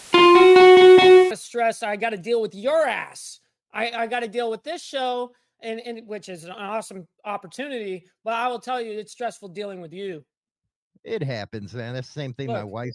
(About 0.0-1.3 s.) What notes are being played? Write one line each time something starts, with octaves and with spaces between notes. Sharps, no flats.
F4
F#4
F#4
F#4
F#4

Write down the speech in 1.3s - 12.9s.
of stress. I got to deal with your ass. I, I got to deal with this show, and, and which is an awesome opportunity. But I will tell you, it's stressful dealing with you. It happens, man. That's the same thing my wife